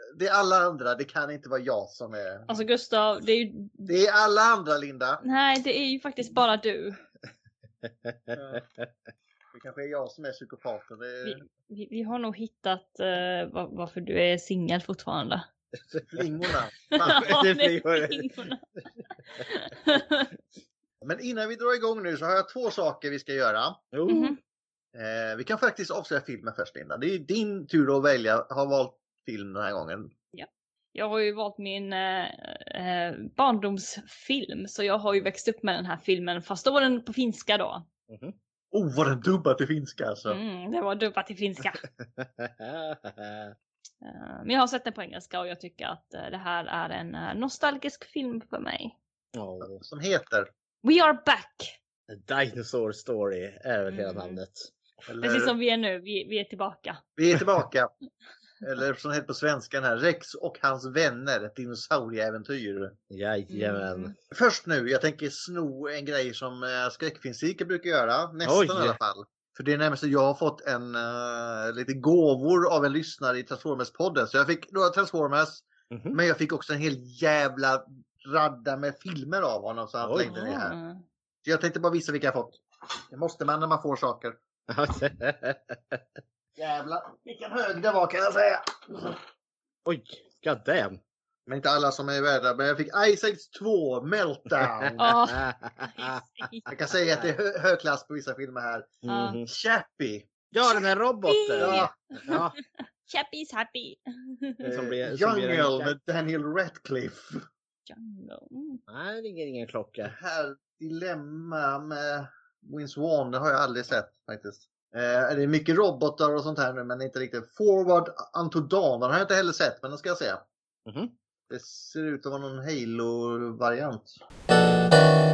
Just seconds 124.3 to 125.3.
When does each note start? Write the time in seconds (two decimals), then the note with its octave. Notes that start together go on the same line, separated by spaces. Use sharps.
124.49 A#1 B2 D4 A4 F#5
124.91 D#3 E3 C#4 F#4 B4 D5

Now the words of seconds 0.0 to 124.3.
det är alla andra, det kan inte vara jag som är... Alltså Gustav, det är ju... Det är alla andra Linda. Nej, det är ju faktiskt bara du. Det kanske är jag som är psykopaten. Det Vi, vi, vi har nog hittat eh, var, varför du är singel fortfarande. flingorna. Ja, det är flingorna. Men innan vi drar igång nu så har jag två saker vi ska göra. Jo. Mhm. Eh, vi kan faktiskt avslöja filmen först Linda. Det är din tur att välja, ha valt film den här gången. Jag har ju valt min eh, eh, barndomsfilm, så jag har ju växt upp med den här filmen, fast då var den på finska då. Mhm. Oh, vad den dubbad till finska alltså. Mm, det var dubbat till finska. Eh, men jag har sett den på engelska och jag tycker att eh, det här är en nostalgisk film för mig. oh, Som heter. We are back! A Dinosaur Story är väl hela Mm. namnet. Eller, Precis som vi är nu, vi, vi är tillbaka. Vi är tillbaka. Eller som det heter på svenska den här. Rex och hans vänner. Ett dinosaurieäventyr. Jajamän. Mm. Först nu, jag tänker sno en grej som uh, skräckfilmsrika brukar göra. Nästan Oj. i alla fall. För det är nämligen så jag har fått en uh, lite gåvor av en lyssnare i Transformers-podden. Så jag fick några Transformers. Mhm. Men jag fick också en hel jävla radda med filmer av honom. Så han Oj. slängde det här. Mm. Så jag tänkte bara visa vilka jag fått. Det måste man när man får saker. Jävlar, vilken hög det var kan jag säga. Oj, god damn. Men inte alla som är värda. Men jag fick Ice Age 2 Meltdown. Ja. Jag kan säga att det är hö- högklass på vissa filmer här. Mhm. Chappie. Ja, den här roboten! Ja. Ja, Chappie's happy! som blir, som blir en Jungle katt. med Daniel Radcliffe. Jungle. Mm. Nej, det ringer ingen klocka. Det här dilemma med Vince Vaughn, det har jag aldrig sett faktiskt. Eh, det är mycket robotar och sånt här nu men inte riktigt. Forward Unto Dawn, den har jag inte heller sett men den ska jag se. Mhm. Det ser ut att vara någon Halo-variant.